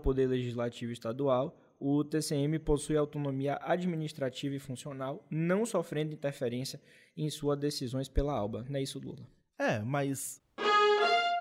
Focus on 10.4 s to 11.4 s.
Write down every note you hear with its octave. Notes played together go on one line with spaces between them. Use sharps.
G#4
F5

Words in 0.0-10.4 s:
Poder Legislativo Estadual, o TCM possui autonomia administrativa e funcional, não sofrendo interferência em suas decisões pela ALBA. Não é isso, Lula? É, mas